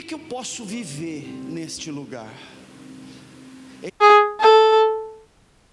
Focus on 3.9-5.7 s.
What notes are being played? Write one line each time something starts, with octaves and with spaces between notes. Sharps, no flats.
G#4
A4